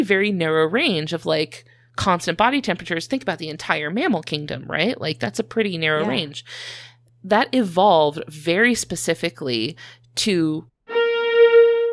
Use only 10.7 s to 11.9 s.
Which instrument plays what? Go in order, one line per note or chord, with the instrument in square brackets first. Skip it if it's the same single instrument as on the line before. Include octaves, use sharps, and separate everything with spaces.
[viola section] A#4